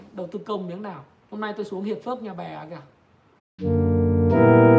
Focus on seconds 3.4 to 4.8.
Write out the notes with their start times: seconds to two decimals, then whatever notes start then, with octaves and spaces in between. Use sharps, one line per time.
3.61 F#2 D3 A#3
4.31 A#2 G3 B3 E4 A#4